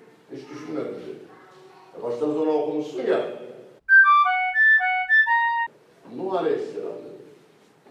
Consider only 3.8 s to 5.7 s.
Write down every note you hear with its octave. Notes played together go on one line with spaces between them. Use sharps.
G6
D6
F#5
A6
F#5
A6
A#5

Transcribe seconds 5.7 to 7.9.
Nuh Aleyhisselam dedi.